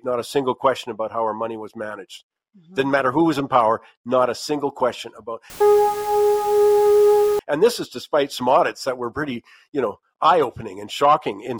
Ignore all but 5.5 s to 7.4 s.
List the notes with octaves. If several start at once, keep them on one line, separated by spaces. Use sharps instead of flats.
G#4